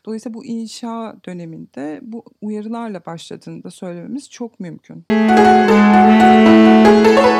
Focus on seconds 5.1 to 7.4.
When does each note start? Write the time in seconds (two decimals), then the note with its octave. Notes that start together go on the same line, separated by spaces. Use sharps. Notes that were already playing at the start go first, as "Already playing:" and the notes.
Already playing: A3 G#4
5.28 F#4
5.37 G#4
5.45 F#4
5.68 G#3 A4
5.93 F#4
6.07 A3
6.20 F#4
6.46 E4
6.65 F#4
6.85 G#4
7.04 A4
7.17 C#5
7.24 B4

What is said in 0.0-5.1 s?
Dolayısıyla bu inşa döneminde bu uyarılarla başladığında söylememiz çok mümkün.